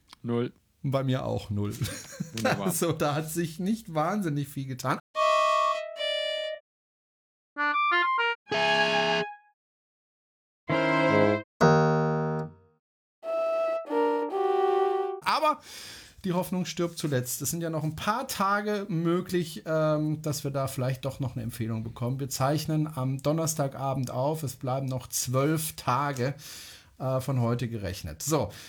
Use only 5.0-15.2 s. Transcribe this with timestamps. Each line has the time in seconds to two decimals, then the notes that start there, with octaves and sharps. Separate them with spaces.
5.16 D#5 E5 C#6 D6
5.98 D5 D#5
7.58 D4
7.73 D6
7.92 F4
8.04 C6
8.18 A#4
8.52 G#4 E5 G#5
10.70 D#3 C#4 E4 A#4 C5
11.10 G#2
11.61 D#2
13.25 E5
13.88 D4 A#4
14.32 F#4 G4